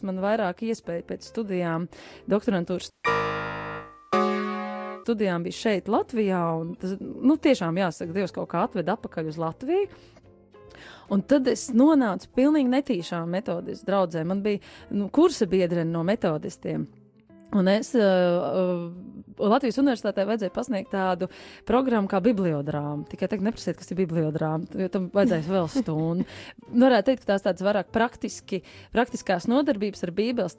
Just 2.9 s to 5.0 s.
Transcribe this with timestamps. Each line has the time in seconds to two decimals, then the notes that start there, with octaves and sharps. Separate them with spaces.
3.05 G#1 A#4 B5 D6 A#6 D7
4.13 G#3 F#4 C#5 D6 D#6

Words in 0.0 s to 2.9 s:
man vairāk iespēju pēc studijām, doktorantūras